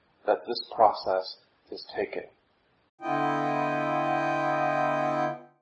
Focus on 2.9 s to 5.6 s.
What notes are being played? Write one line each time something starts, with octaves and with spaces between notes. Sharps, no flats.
D3 B3 E4 F4 D#5 G5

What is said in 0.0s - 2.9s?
that this process is taking.